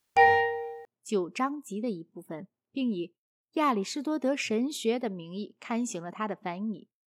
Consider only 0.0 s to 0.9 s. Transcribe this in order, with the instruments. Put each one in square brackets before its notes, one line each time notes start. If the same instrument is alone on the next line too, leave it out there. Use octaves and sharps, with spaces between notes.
[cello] A#4 [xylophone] G5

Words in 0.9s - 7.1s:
《九章集》的一部分，并以亚里士多德神学的名义刊行了他的翻译。